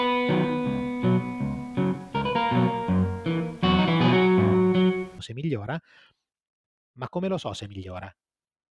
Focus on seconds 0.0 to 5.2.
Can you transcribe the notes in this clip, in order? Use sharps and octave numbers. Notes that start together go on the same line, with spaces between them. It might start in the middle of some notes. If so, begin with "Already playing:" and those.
Already playing: B3 B4
D#3 F#3
C#2
B2 F#3
C#2
C#3 F#3
C#2 A#4
B4
A#3 A#4
B2 F#3
F#2
E3
E2 F#3 F#4
D#4
E3 E4
B2 F#3 G#4
F#3 F#4
G#2
F#3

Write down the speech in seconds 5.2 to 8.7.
se migliora, ma come lo so se migliora?